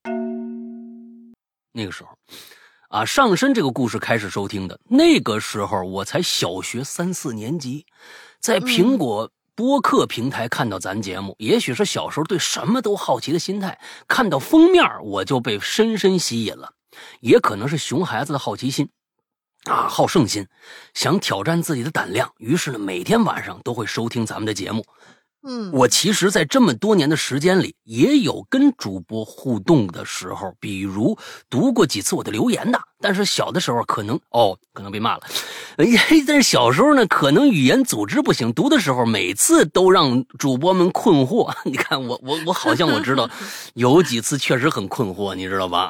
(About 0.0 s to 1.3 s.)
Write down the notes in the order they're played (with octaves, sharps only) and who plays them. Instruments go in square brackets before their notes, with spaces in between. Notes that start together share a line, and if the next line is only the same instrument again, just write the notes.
[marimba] A#3 F#4 E5 F5